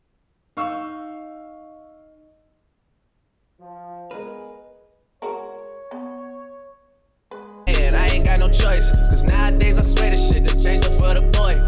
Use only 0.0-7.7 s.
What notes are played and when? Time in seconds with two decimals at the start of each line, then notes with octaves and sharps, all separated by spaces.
0.57 D#4 F5 C#6 E6
3.60 F3
4.11 G#3 B3 G#4 A#4 B4
5.22 G#3 F#4 A#4 C#5
5.91 B3
7.31 G#3 B4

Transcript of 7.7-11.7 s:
Got no choice. Cause nowadays I swear this shit that changed up for the boy.